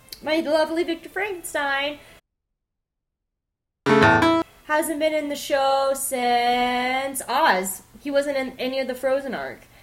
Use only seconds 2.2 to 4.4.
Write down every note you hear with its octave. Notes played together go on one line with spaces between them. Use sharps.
C#3 A3
E2 A2
E4